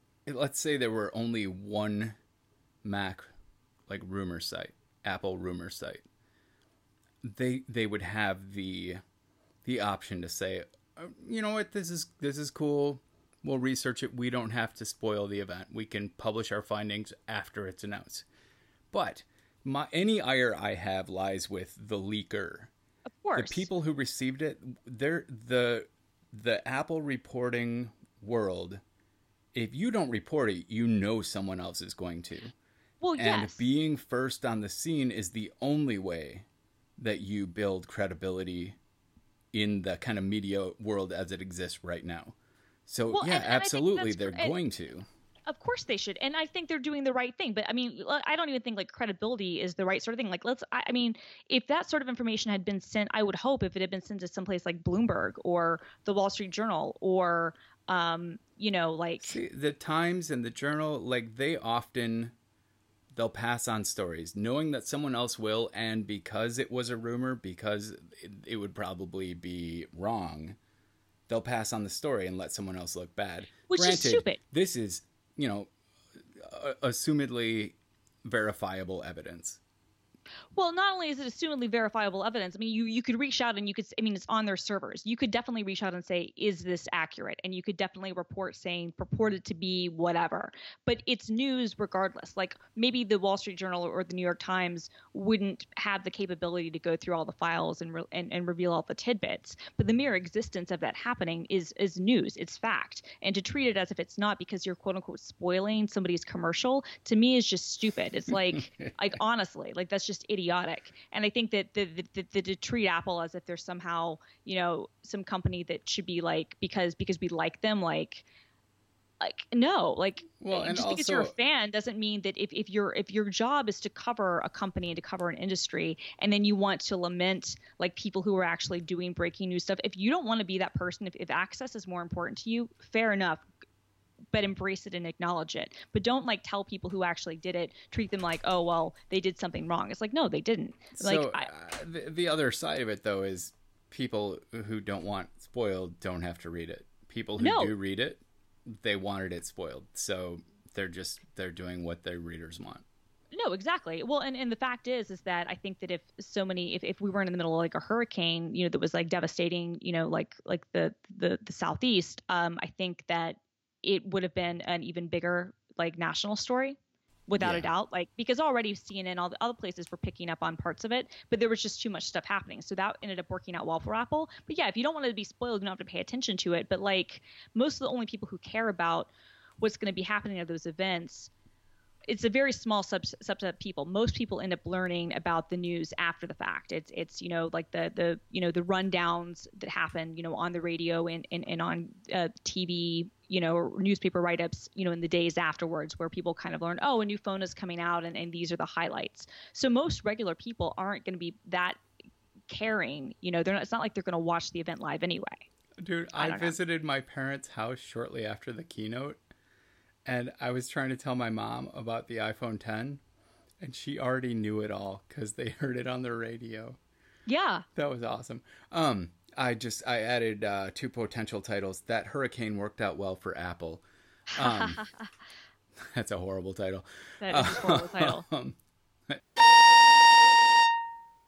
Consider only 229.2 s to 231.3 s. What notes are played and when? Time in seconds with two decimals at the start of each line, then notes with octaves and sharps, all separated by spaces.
229.39 A#5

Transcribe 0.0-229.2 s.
let's say there were only one Mac like rumor site, Apple rumor site. They they would have the the option to say, oh, you know what, this is this is cool. We'll research it. We don't have to spoil the event. We can publish our findings after it's announced. But my any ire I have lies with the leaker of course. The people who received it, they're the the Apple reporting world. If you don't report it, you know someone else is going to. Well, and yes. being first on the scene is the only way that you build credibility in the kind of media world as it exists right now. So well, yeah, and, and absolutely, they're going to of course they should and i think they're doing the right thing but i mean i don't even think like credibility is the right sort of thing like let's i, I mean if that sort of information had been sent i would hope if it had been sent to someplace like bloomberg or the wall street journal or um you know like See, the times and the journal like they often they'll pass on stories knowing that someone else will and because it was a rumor because it, it would probably be wrong they'll pass on the story and let someone else look bad. Which Granted, is stupid. this is you know, uh, assumedly verifiable evidence. Well, not only is it assumedly verifiable evidence, I mean, you you could reach out and you could, I mean, it's on their servers. You could definitely reach out and say, is this accurate? And you could definitely report saying purported to be whatever. But it's news regardless. Like maybe the Wall Street Journal or the New York Times wouldn't have the capability to go through all the files and re- and, and reveal all the tidbits. But the mere existence of that happening is is news. It's fact. And to treat it as if it's not because you're quote unquote spoiling somebody's commercial to me is just stupid. It's like like honestly, like that's just just idiotic. And I think that the, the, the, the to treat Apple as if they're somehow, you know, some company that should be like because because we like them, like like no like well, just also, because you're a fan doesn't mean that if, if your if your job is to cover a company and to cover an industry and then you want to lament like people who are actually doing breaking news stuff if you don't want to be that person if, if access is more important to you fair enough but embrace it and acknowledge it. But don't like tell people who actually did it, treat them like, oh well, they did something wrong. It's like no, they didn't. Like so, uh, the, the other side of it though is people who don't want spoiled don't have to read it. People who no. do read it, they wanted it spoiled. So they're just they're doing what their readers want. No, exactly. Well, and, and the fact is, is that I think that if so many, if, if we weren't in the middle of like a hurricane, you know, that was like devastating, you know, like like the the the southeast, um, I think that it would have been an even bigger like national story without Yeah. a doubt like because already CNN all the other places were picking up on parts of it but there was just too much stuff happening so that ended up working out well for Apple but yeah if you don't want to be spoiled you don't have to pay attention to it but like most of the only people who care about what's going to be happening at those events it's a very small sub- subset of people. Most people end up learning about the news after the fact. It's it's you know like the the you know the rundowns that happen you know on the radio and and, and on uh, TV you know newspaper write ups you know in the days afterwards where people kind of learn oh a new phone is coming out and, and these are the highlights. So most regular people aren't going to be that caring. You know they're not, it's not like they're going to watch the event live anyway. Dude, I I, don't know. visited my parents' house shortly after the keynote, and I was trying to tell my mom about the iPhone 10, and she already knew it all because they heard it on the radio. Yeah. That was awesome. Um, I just I added uh, two potential titles. That hurricane worked out well for Apple. Um, that's a horrible title. That is a horrible title. Um,